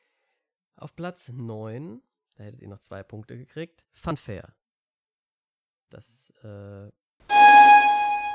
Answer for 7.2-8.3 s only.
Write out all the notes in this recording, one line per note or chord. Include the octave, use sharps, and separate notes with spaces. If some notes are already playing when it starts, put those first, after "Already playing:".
G#5